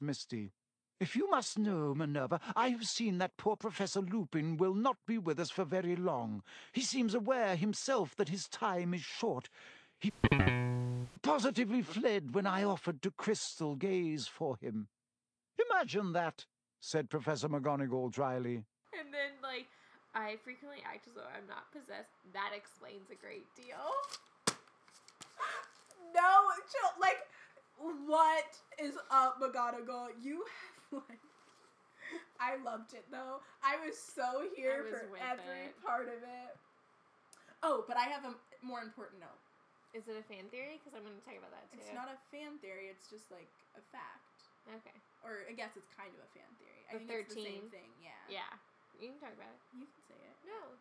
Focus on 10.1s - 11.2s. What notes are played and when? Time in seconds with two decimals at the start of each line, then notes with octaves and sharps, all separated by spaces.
10.24 G2
10.31 C#3
10.39 F#2
10.47 B2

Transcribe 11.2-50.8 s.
positively fled when I offered to crystal gaze for him. Imagine that, said Professor McGonagall dryly. And then, like, I frequently act as though I'm not possessed. That explains a great deal. No, chill. Like, what is up, McGonagall? You have like. I loved it though. I was so here was for every it. part of it. Oh, but I have a more important note. Is it a fan theory? Because I'm going to talk about that too. It's not a fan theory. It's just like a fact, Okay. or I guess it's kind of a fan theory. I The think it's the 13. same thing. Yeah. Yeah. You can talk about it. You can say it. No,